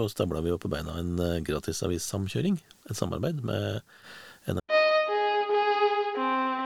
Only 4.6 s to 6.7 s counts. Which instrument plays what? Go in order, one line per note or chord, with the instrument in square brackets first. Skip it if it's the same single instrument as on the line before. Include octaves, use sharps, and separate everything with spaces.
[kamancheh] D#5
G#4
G#4
C4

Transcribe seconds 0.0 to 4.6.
stabla vi jo på beina en eh, gratisavissamkjøring. Et samarbeid med en